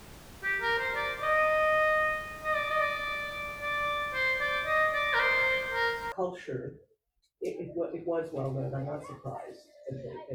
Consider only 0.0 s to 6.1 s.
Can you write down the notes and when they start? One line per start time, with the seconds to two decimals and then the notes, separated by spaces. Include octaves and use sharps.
0.43 G4
0.61 A#4
0.78 C5
0.95 D5
1.23 D#5
2.44 D#5
2.55 D5
2.71 D#5
2.81 D5
3.61 D5
4.14 C5
4.41 D5
4.66 D#5
4.93 D5
5.14 A#4
5.19 C5
5.72 A#4